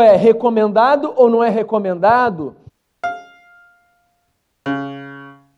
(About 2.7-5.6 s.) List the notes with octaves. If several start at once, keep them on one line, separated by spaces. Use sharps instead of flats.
F5
C#3